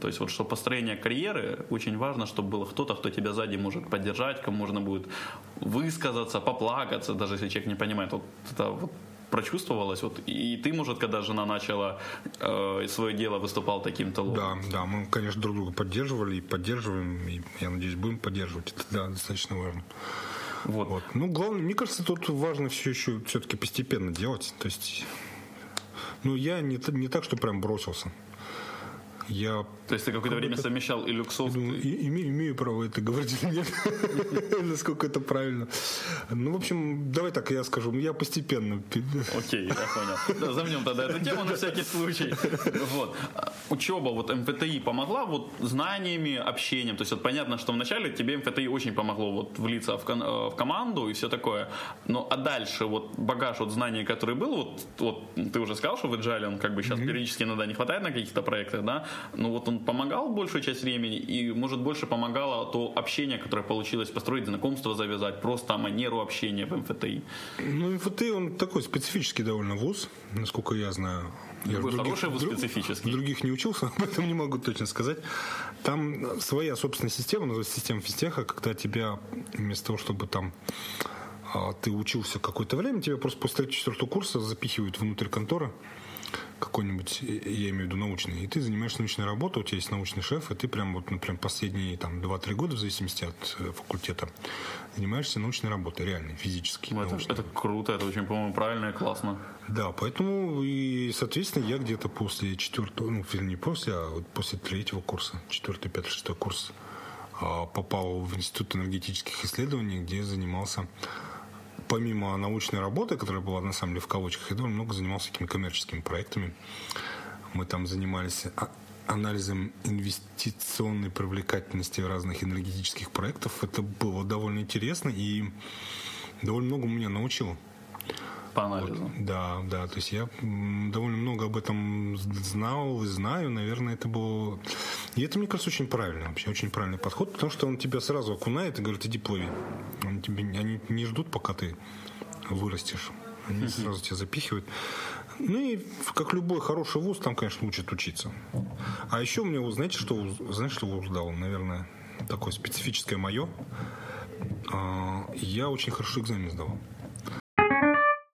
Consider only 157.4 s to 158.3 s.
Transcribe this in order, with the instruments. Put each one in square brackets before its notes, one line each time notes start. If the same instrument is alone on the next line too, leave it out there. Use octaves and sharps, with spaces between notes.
[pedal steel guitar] G#4
C#4
D4
D5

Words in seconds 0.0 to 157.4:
То есть вот что построение карьеры очень важно, чтобы было кто-то, кто тебя сзади может поддержать, кому можно будет высказаться, поплакаться, даже если человек не понимает. Вот это вот прочувствовалось. Вот, и ты, может, когда жена начала э, свое дело, выступал таким тылом? Да, да, мы, конечно, друг друга поддерживали и поддерживаем, и, я надеюсь, будем поддерживать. Это да, достаточно важно. Вот. вот. Ну, главное, мне кажется, тут важно все еще все-таки постепенно делать. То есть, ну, я не, не так, что прям бросился. Я То есть ты какое-то время совмещал и люксов? Думаю, и, имею, имею право это говорить или нет, насколько это правильно. Ну, в общем, давай так я скажу, я постепенно. Окей, я понял. Замнем тогда эту тему на всякий случай. Вот. Учеба, вот МФТИ помогла вот знаниями, общением. То есть вот понятно, что вначале тебе МФТИ очень помогло вот влиться в, кон- в команду и все такое. Ну, а дальше вот багаж вот знаний, который был, вот, вот ты уже сказал, что в Agile он как бы сейчас mm-hmm. периодически иногда не хватает на каких-то проектах, да, ну вот он помогал большую часть времени, и, может, больше помогало то общение, которое получилось построить, знакомство завязать, просто манеру общения в МФТИ. Ну, МФТИ, он такой специфический довольно вуз, насколько я знаю. Я Вы хороший вуз специфический. Других не учился, об этом не могу точно сказать. Там своя собственная система, называется система физтеха, когда тебя вместо того, чтобы там а, ты учился какое-то время, тебя просто после 3-4 курса запихивают внутрь конторы какой-нибудь, я имею в виду научный, и ты занимаешься научной работой, у тебя есть научный шеф, и ты прям вот, например, последние там 2-3 года, в зависимости от э, факультета, занимаешься научной работой, реальной, физически. Ну, это, это круто, это очень, по-моему, правильно и классно. Да, поэтому и, соответственно, я где-то после четвертого, ну, не после, а вот после третьего курса, четвертый, пятый, шестой курс, а, попал в Институт энергетических исследований, где занимался помимо научной работы, которая была на самом деле в кавычках, я довольно много занимался такими коммерческими проектами. Мы там занимались а, анализом инвестиционной привлекательности разных энергетических проектов. Это было довольно интересно и довольно много меня научило по анализу. Вот, да, да, то есть я довольно много об этом знал и знаю, наверное, это было... И это, мне кажется, очень правильно вообще, очень правильный подход, потому что он тебя сразу окунает и говорит, иди плыви. Они, тебе, они не ждут, пока ты вырастешь. Они сразу тебя запихивают. Ну и как любой хороший вуз, там, конечно, учат учиться. А еще меня, знаете, что, знаете, что вуз дал? Наверное, такое специфическое мое. А, я очень хорошо экзамен сдавал